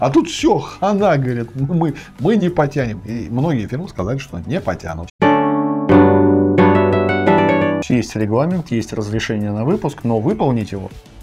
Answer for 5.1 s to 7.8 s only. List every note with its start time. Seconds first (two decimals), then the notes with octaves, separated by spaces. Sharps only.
5.22 D3 A3 C#4 D5
5.89 G2 F#3 B3 D4
6.58 G2 F#3 B3 D4 C#5
6.75 E5
6.93 E5
7.09 F#5
7.26 E3 G3 D4 E5
7.38 D5
7.49 C#5
7.61 D5